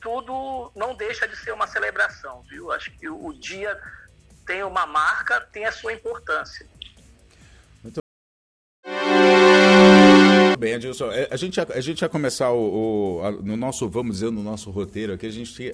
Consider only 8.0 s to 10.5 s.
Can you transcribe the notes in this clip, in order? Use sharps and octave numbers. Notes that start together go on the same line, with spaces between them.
G3 D4 F#4 C5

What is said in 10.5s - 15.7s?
bem, Adilson. É, a gente, a gente ia começar o, o a, no nosso, vamos dizer, no nosso roteiro aqui, a gente,